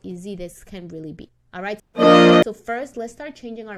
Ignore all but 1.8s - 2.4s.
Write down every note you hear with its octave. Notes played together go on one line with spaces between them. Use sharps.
F3 A#3 D4 D#5